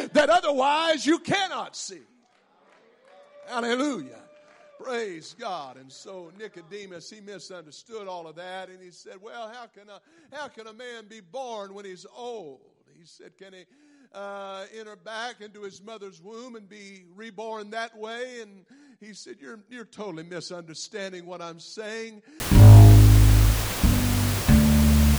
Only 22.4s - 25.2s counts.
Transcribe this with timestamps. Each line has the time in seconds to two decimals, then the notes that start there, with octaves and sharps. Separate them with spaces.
22.51 D#1 G#1
23.83 G1
24.48 D2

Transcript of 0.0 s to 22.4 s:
that otherwise you cannot see. Hallelujah. Praise God. And so Nicodemus, he misunderstood all of that and he said, Well, how can a, how can a man be born when he's old? He said, Can he uh, enter back into his mother's womb and be reborn that way? And he said, You're, you're totally misunderstanding what I'm saying.